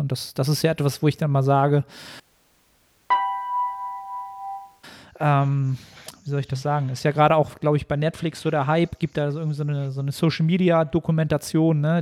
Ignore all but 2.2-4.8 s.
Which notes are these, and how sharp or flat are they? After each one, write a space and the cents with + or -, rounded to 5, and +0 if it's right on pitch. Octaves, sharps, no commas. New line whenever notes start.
G5 +0 B5 +0